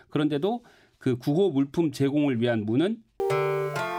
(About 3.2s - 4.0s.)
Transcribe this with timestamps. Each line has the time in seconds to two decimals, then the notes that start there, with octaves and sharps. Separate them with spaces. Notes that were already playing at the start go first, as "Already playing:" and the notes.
Already playing: G4 A#4
3.30 D3
3.76 F3 A3